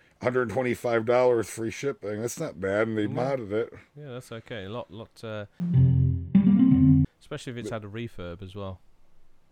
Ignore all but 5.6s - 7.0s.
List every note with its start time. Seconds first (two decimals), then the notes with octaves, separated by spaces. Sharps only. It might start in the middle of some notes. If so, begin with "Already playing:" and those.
Already playing: F3
5.74 F2 C3
6.35 G3
6.47 A#3
6.59 C4
6.71 F2 D3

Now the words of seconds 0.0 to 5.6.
$125 free shipping. That's not bad, and they No. modded it. yeah, that's okay. A lot, lot, uh,